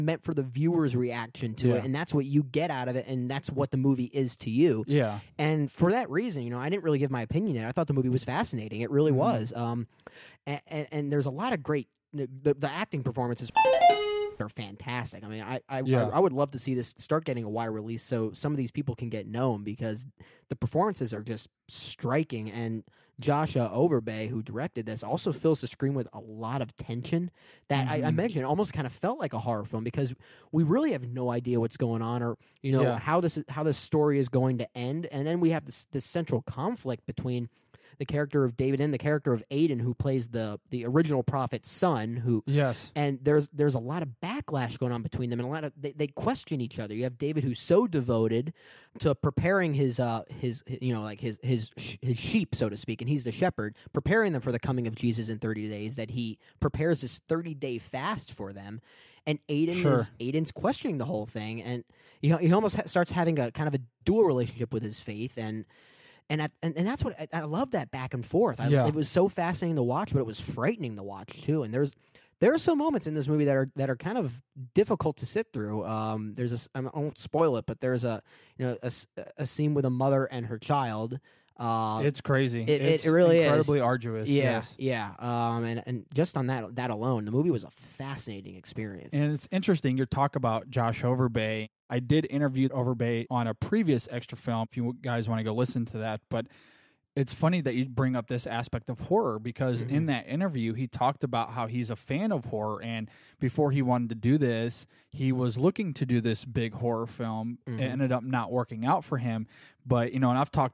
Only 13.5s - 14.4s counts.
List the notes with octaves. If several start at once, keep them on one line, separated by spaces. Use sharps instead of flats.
A5
C5
E5
F5
G#4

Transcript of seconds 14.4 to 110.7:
are fantastic. I mean, I I, Yeah. I I would love to see this start getting a wide release so some of these people can get known because the performances are just striking. And Joshua Overbay, who directed this, also fills the screen with a lot of tension that I, I Mm-hmm. mentioned almost kind of felt like a horror film because we really have no idea what's going on or you know Yeah. how this how this story is going to end. And then we have this this central conflict between the character of David and the character of Aidan, who plays the the original prophet's son, who Yes. and there's there's a lot of backlash going on between them and a lot of they, they question each other you have david who's so devoted to preparing his uh his you know like his his his sheep so to speak and he's the shepherd preparing them for the coming of jesus in 30 days that he prepares this 30 day fast for them and aidan Sure. is aidan's questioning the whole thing and he, he almost ha- starts having a kind of a dual relationship with his faith and and, at, and and that's what I, I love that back and forth. I, Yeah. It was so fascinating to watch, but it was frightening to watch too. And there's there are some moments in this movie that are that are kind of difficult to sit through. Um, there's a I won't spoil it, but there's a you know a, a scene with a mother and her child. Uh, It's crazy. it, it's it really incredibly is arduous. Yeah, yes. yeah. Um, and and just on that that alone, the movie was a fascinating experience. And it's interesting. You talk about Josh Overbay. I did interview Overbay on a previous extra film. If you guys want to go listen to that, but it's funny that you bring up this aspect of horror because Mm-hmm. in that interview he talked about how he's a fan of horror and before he wanted to do this he was looking to do this big horror film Mm-hmm. it ended up not working out for him but you know and I've talked